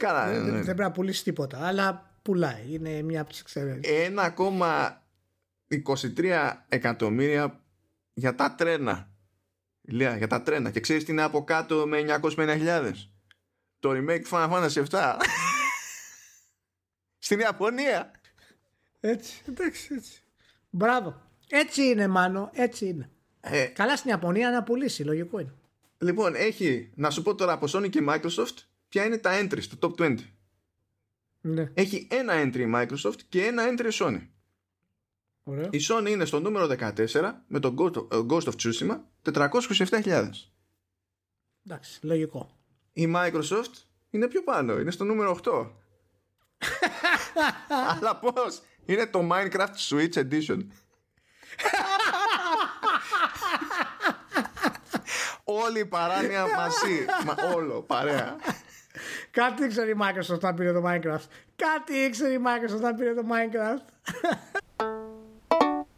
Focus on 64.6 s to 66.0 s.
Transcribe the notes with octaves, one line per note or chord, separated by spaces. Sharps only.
A3
E4
D4 F#4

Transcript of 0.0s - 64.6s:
Καλά, δεν, ναι, δεν, ναι. δεν πρέπει να πουλήσεις τίποτα. Αλλά πουλάει. Είναι μια από τις εξαιρέσεις. 1,23 εκατομμύρια για τα τρένα. Ηλία, για τα τρένα. Και ξέρεις τι είναι από κάτω με 950.000. Το remake του Final Fantasy 7. Στην Ιαπωνία. Έτσι, εντάξει, έτσι. Μπράβο. Έτσι είναι, Μάνο. Έτσι είναι. Ε, Καλά στην Ιαπωνία να πουλήσει. Λογικό είναι. λοιπόν, έχει, να σου πω τώρα από Sony και Microsoft, ποια είναι τα entry στο top 20. Ναι. Έχει ένα entry η Microsoft και ένα entry η Sony. Ωραίο. Η Sony είναι στο νούμερο 14 με τον Ghost of, ε, Ghost of Tsushima 427.000. Εντάξει, λογικό. Η Microsoft είναι πιο πάνω, είναι στο νούμερο 8. Αλλά πώς, είναι το Minecraft Switch Edition. Όλη η παράνοια μαζί. Μα, όλο, παρέα. Κάτι ήξερε η Microsoft να πήρε το Minecraft. Κάτι ήξερε η Microsoft να πήρε το Minecraft.